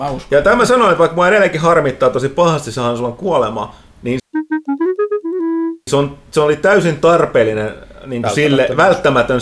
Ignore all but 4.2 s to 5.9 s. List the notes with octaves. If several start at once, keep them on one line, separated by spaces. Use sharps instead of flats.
D#4
D#4
C#4
E4
F#4
G#4
G#4
E4
F#4
E4